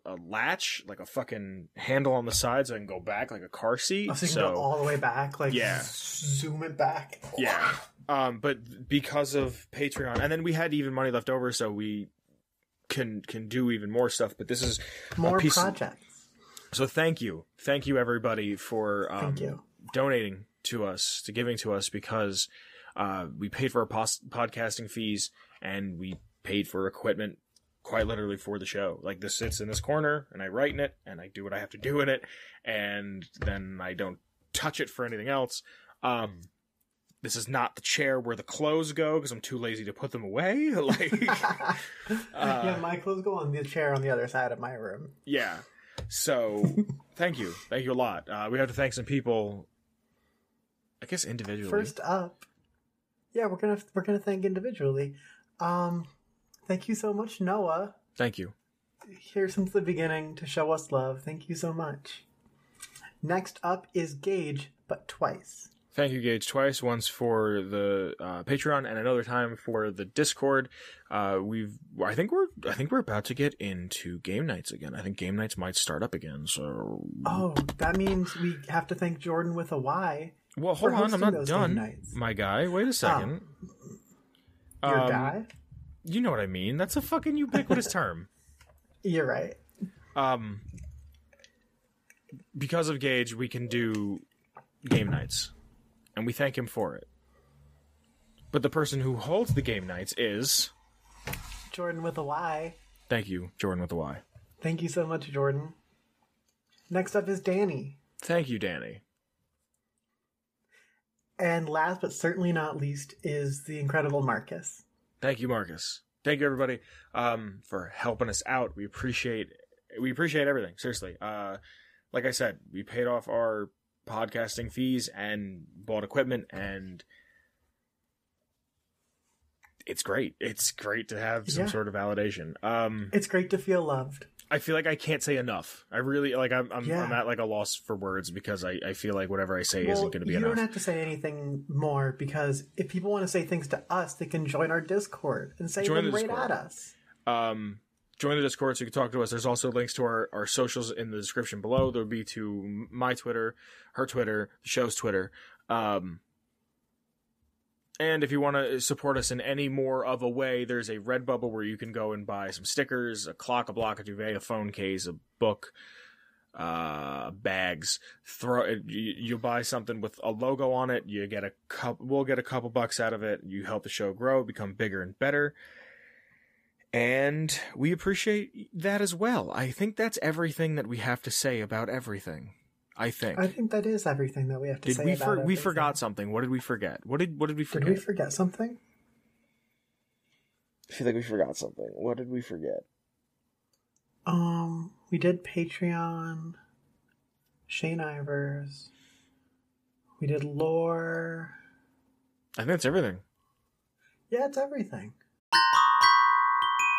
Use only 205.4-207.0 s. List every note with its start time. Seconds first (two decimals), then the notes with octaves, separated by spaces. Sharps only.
205.53 A#5 C6 F#6 G6 A6 A#6
205.73 B5 C#6 D#6
206.01 B5 C#6 G6 B6
206.62 G7
206.79 D#7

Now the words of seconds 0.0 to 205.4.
a latch, like a fucking handle on the side, so I can go back like a car seat. So you can so go all the way back, like Yeah. zoom it back. yeah, um, but because of Patreon, and then we had even money left over, so we can can do even more stuff. But this is a More piece of- projects. So thank you, thank you everybody for um, you. donating to us, to giving to us because uh, we paid for our pos- podcasting fees and we paid for equipment quite literally for the show. Like this sits in this corner and I write in it and I do what I have to do in it and then I don't touch it for anything else. Um, this is not the chair where the clothes go because I'm too lazy to put them away. like, yeah, my clothes go on the chair on the other side of my room. Yeah. So, thank you. Thank you a lot. Uh, we have to thank some people, I guess individually. First up, yeah, we're gonna we're gonna thank individually. Um, thank you so much, Noah. thank you. Here since the beginning to show us love. Thank you so much. Next up is Gage, but twice. Thank you, Gage, twice. Once for the uh, Patreon, and another time for the Discord. Uh, we've, I think we're, I think we're about to get into game nights again. I think game nights might start up again. So, Oh, that means we have to thank Jordan with a Y. well, hold on, I'm not done, my guy. Wait a second. Your Um, guy. You know what I mean? That's a fucking ubiquitous term. You're right. um, because of Gage, we can do game nights, and we thank him for it. But the person who holds the game nights is Jordan with a Y. thank you, Jordan with a Y. Thank you so much, Jordan. Next up is Danny. Thank you, Danny. And last but certainly not least is the incredible Marcus. Thank you, Marcus. Thank you, everybody, um, for helping us out. We appreciate we appreciate everything. Seriously. Uh, like I said, we paid off our podcasting fees and bought equipment, and it's great. It's great to have some Yeah. sort of validation. Um, It's great to feel loved. I feel like I can't say enough. I really like. I'm I'm, Yeah. I'm at like a loss for words because I, I feel like whatever I say Well, isn't going to be you enough. don't have to say anything more because if people want to say things to us, they can join our Discord and say Join them the right at us. Join the Discord so you can talk to us. There's also links to our, our socials in the description below. There'll be to my Twitter, her Twitter, the show's Twitter. Um, and if you want to support us in any more of a way, there's a Redbubble where you can go and buy some stickers, a clock, a block, a duvet, a phone case, a book, uh, bags. Throw you, you buy something with a logo on it. You get a couple. We'll get a couple bucks out of it. You help the show grow, become bigger and better. And we appreciate that as well. I think that's everything that we have to say about everything. I think. I think that is everything that we have to did say we about for, we forgot something? What did we forget? What did what did we forget? Did we forget something? I feel like we forgot something. What did we forget? Um, we did Patreon, Shane Ivers. We did lore. I think that's everything. Yeah, it's everything.